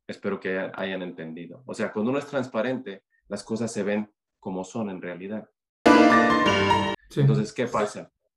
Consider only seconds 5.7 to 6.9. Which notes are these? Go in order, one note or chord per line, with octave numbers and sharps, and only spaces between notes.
A#3 D4 D#4 B4
D6 A6 A#6
C6
G2 F7
A#5